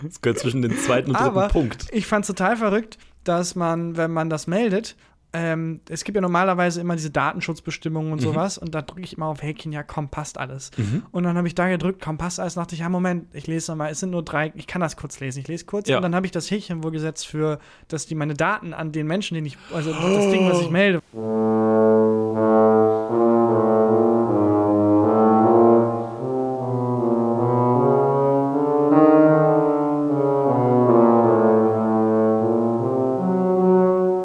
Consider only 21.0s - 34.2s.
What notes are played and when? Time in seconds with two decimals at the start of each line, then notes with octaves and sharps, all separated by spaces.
21.15 A2
22.32 A2
23.09 A#2
23.48 A2
23.87 A#2
24.26 G#2
24.65 G#2
25.03 A2
25.42 A#2
26.19 C3
26.58 B2
26.98 A#2
27.36 B2
27.75 C#3
28.53 D3
28.91 D#3
29.30 D3
30.08 C#3
30.47 B2
30.86 A#2
31.24 A2
31.63 A2
32.40 A#2
32.79 C3
33.18 F#3
33.57 F#3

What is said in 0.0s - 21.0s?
Das gehört zwischen den zweiten und dritten Aber Punkt. ich fand es total verrückt, dass man, wenn man das meldet, ähm, es gibt ja normalerweise immer diese Datenschutzbestimmungen Mhm. und sowas und da drücke ich immer auf Häkchen, ja komm, passt alles. Und dann habe ich da gedrückt, komm, passt alles, dachte ich, ja Moment, ich lese nochmal, es sind nur drei, ich kann das kurz lesen, ich lese kurz Ja. und dann habe ich das Häkchen wohl gesetzt für, dass die meine Daten an den Menschen, den ich, also das Ding, was ich melde,